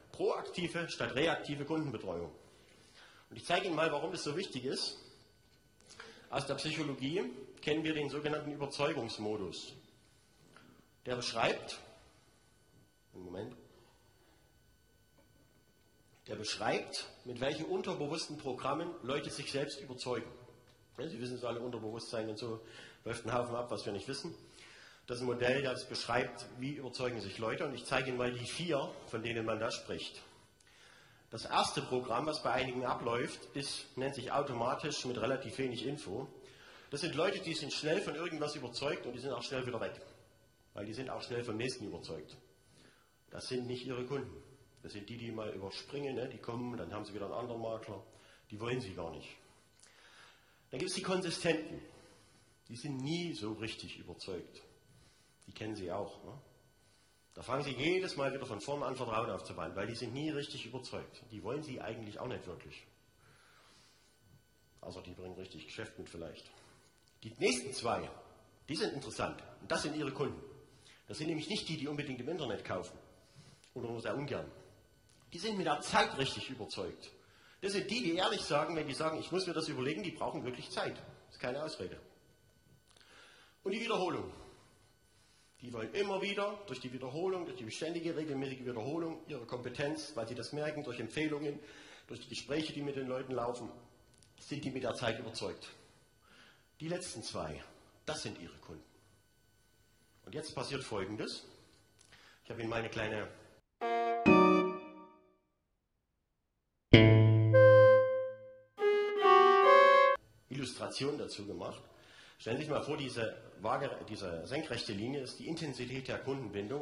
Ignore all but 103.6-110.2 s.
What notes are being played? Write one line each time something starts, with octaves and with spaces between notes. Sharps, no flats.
A#3 F4
F#3 D#4 D5 D6 D#7
A2
C5
G#4
F#4 G4
C5 C#5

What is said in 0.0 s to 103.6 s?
Proaktive statt reaktive Kundenbetreuung. Und ich zeige Ihnen mal, warum das so wichtig ist. Aus der Psychologie kennen wir den sogenannten Überzeugungsmodus. Der beschreibt, Moment, der beschreibt, mit welchen unterbewussten Programmen Leute sich selbst überzeugen. Sie wissen es alle, Unterbewusstsein und so läuft ein Haufen ab, was wir nicht wissen. Das ist ein Modell, das beschreibt, wie überzeugen sich Leute. Und ich zeige Ihnen mal die vier, von denen man da spricht. Das erste Programm, was bei einigen abläuft, ist, nennt sich automatisch mit relativ wenig Info. Das sind Leute, die sind schnell von irgendwas überzeugt und die sind auch schnell wieder weg. Weil die sind auch schnell vom nächsten überzeugt. Das sind nicht ihre Kunden. Das sind die, die mal überspringen, ne? die kommen, dann haben sie wieder einen anderen Makler. Die wollen sie gar nicht. Dann gibt es die Konsistenten. Die sind nie so richtig überzeugt. Die kennen sie auch. Ne? Da fangen sie jedes Mal wieder von vorn an Vertrauen aufzubauen, weil die sind nie richtig überzeugt. Die wollen sie eigentlich auch nicht wirklich. Also die bringen richtig Geschäft mit vielleicht. Die nächsten zwei, die sind interessant. Und das sind ihre Kunden. Das sind nämlich nicht die, die unbedingt im Internet kaufen. Oder nur sehr ungern die sind mit der Zeit richtig überzeugt. Das sind die, die ehrlich sagen, wenn die sagen, ich muss mir das überlegen, die brauchen wirklich Zeit. Das ist keine Ausrede. Und die Wiederholung. Die wollen immer wieder durch die Wiederholung, durch die beständige, regelmäßige Wiederholung ihre Kompetenz, weil sie das merken, durch Empfehlungen, durch die Gespräche, die mit den Leuten laufen, sind die mit der Zeit überzeugt. Die letzten zwei, das sind ihre Kunden. Und jetzt passiert Folgendes. Ich habe Ihnen meine kleine